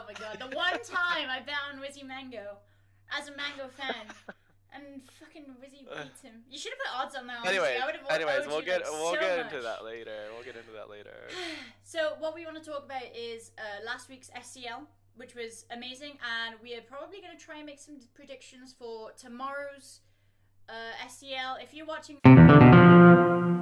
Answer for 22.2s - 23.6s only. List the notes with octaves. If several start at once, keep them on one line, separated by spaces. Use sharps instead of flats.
C3
E2
D3
B2
F3